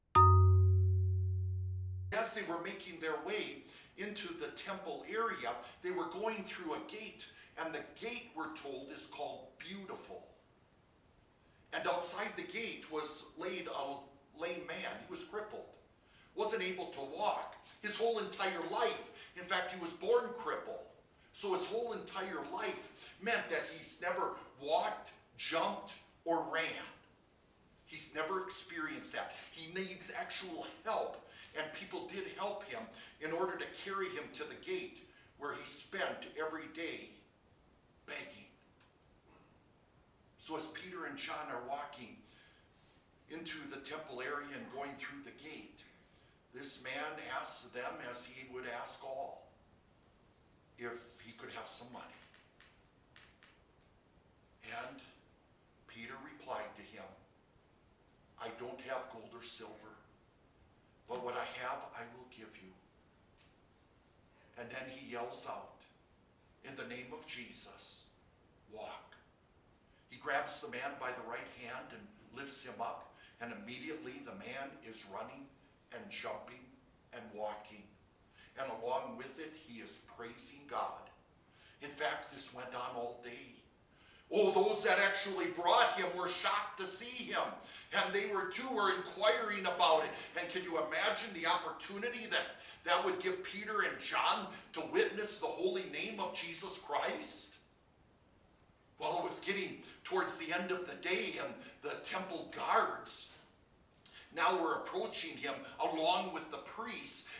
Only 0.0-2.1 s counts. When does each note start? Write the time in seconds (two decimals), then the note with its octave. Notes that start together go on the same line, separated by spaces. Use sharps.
0.15 F#2 D#6